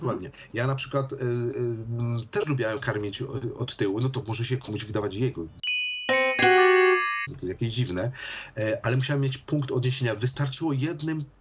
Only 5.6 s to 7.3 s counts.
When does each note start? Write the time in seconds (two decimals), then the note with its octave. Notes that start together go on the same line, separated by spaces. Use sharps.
5.63 D#7 F#7
6.09 C4 A#6 C#7
6.39 F#4 G4 G#6 C7
6.58 D6 A6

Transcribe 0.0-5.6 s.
Dokładnie. Ja na przykład e, e, też lubiałem karmić od tyłu, no to może się komuś wydawać jego,